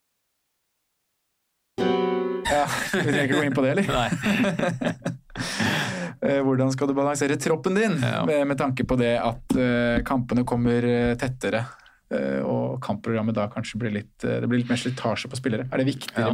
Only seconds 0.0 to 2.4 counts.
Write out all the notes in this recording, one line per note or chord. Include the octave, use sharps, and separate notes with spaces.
F#3 B3 C4 G4